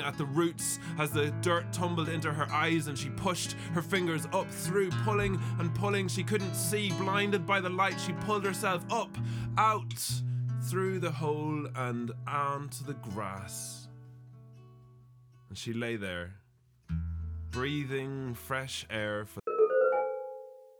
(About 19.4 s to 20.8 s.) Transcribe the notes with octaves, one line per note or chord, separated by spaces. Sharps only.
A#4
A4
C5
B4
G#5